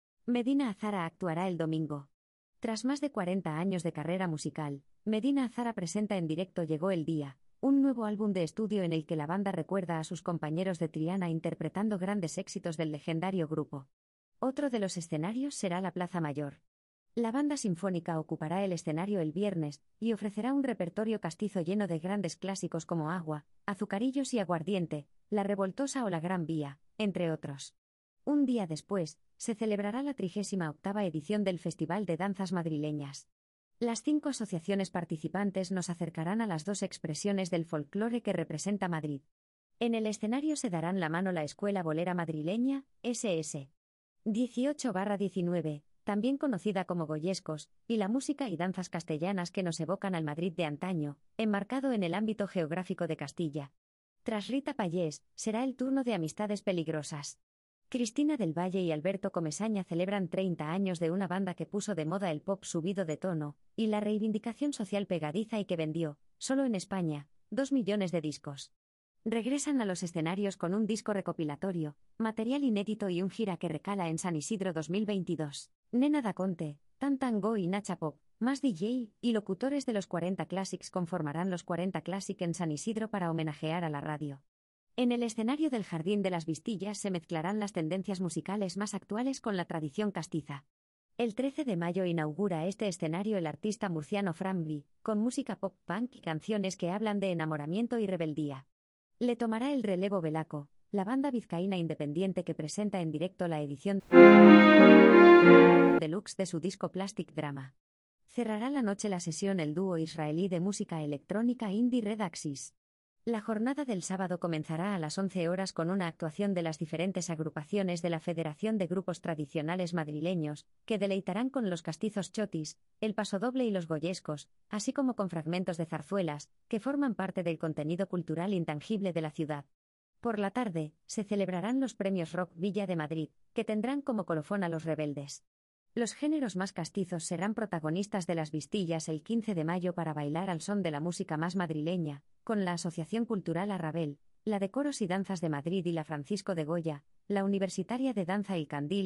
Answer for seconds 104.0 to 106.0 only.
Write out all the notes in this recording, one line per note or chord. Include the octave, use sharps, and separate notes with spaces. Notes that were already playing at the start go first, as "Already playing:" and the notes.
F3 G#3 C4 F4
D#4
G3 A#3 C#4
F4
F3 A#3 C#4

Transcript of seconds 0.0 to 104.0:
Medina Azara actuará el domingo. Tras más de 40 años de carrera musical, Medina Azara presenta en directo Llegó el Día, un nuevo álbum de estudio en el que la banda recuerda a sus compañeros de Triana interpretando grandes éxitos del legendario grupo. Otro de los escenarios será la Plaza Mayor. La banda sinfónica ocupará el escenario el viernes y ofrecerá un repertorio castizo lleno de grandes clásicos como Agua, Azucarillos y Aguardiente, La Revoltosa o La Gran Vía, entre otros. Un día después, se celebrará la 38 edición del Festival de Danzas Madrileñas. Las cinco asociaciones participantes nos acercarán a las dos expresiones del folclore que representa Madrid. En el escenario se darán la mano la Escuela Bolera Madrileña, SS. 18-19, también conocida como goyescos, y la música y danzas castellanas que nos evocan al Madrid de antaño, enmarcado en el ámbito geográfico de Castilla. Tras Rita Payés, será el turno de Amistades Peligrosas. Cristina del Valle y Alberto Comesaña celebran 30 años de una banda que puso de moda el pop subido de tono, y la reivindicación social pegadiza y que vendió, solo en España, dos millones de discos. Regresan a los escenarios con un disco recopilatorio, material inédito y un gira que recala en San Isidro 2022. Nena da Conte, Tan Tango y Nacha Pop, más DJ y locutores de los 40 Classics conformarán los 40 Classic en San Isidro para homenajear a la radio. En el escenario del Jardín de las Vistillas se mezclarán las tendencias musicales más actuales con la tradición castiza. El 13 de mayo inaugura este escenario el artista murciano Framby, con música pop punk y canciones que hablan de enamoramiento y rebeldía. Le tomará el relevo Velaco, la banda vizcaína independiente que presenta en directo la edición